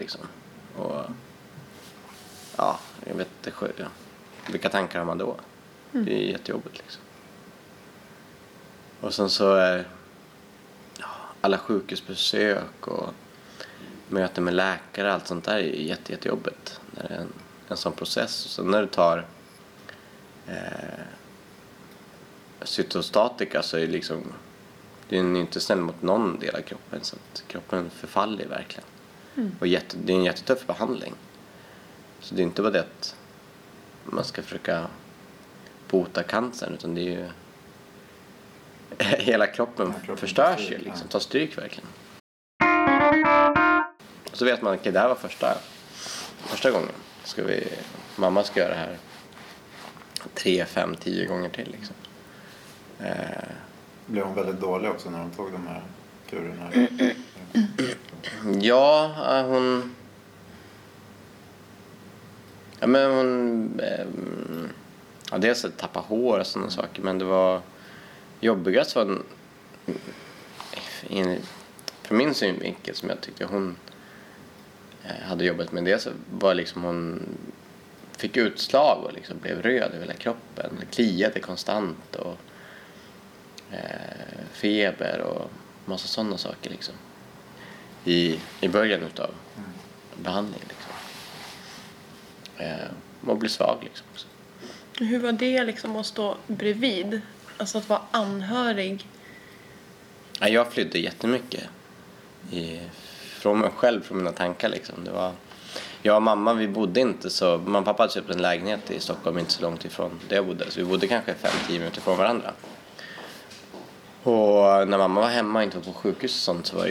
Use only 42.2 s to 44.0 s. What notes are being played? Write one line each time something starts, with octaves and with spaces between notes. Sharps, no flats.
D#4 F4
C#4
D4
D#4
D4 E4
D#4 F4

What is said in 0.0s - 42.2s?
Liksom. Och, ja, jag vet inte. Vilka tankar har man då? Det är jättejobbigt liksom. Och sen så är ja, alla sjukhusbesök och möten med läkare allt sånt där är jätte, jättejobbigt. När det är en, en sån process. Och sen när du tar eh, cytostatika så är det liksom det är inte snäll mot någon del av kroppen så att kroppen förfaller verkligen. Och jätte, det är en jättetuff behandling. Så det är inte bara det att man ska försöka bota cancern utan det är ju hela kroppen, Ja, kroppen förstörs ju liksom, ja. tar stryk verkligen.